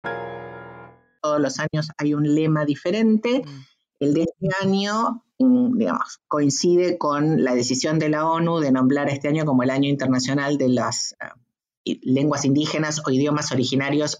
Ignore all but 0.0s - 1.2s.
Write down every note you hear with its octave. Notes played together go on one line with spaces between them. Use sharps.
E1 F#3 F4 G#4 A#4 G#6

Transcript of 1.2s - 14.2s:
Todos los años hay un lema diferente. Mm. El de este año, mm, digamos, coincide con la decisión de la ONU de nombrar este año como el Año Internacional de las eh, lenguas indígenas o idiomas originarios